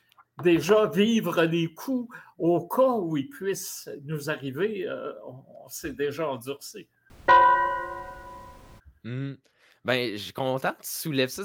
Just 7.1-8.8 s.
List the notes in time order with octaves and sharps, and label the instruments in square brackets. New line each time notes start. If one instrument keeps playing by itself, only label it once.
[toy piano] F4 C5 C#5 F#5 B5 C6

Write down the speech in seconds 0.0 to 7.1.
déjà vivre les coups au cas où ils puissent nous arriver, on s'est déjà endurci.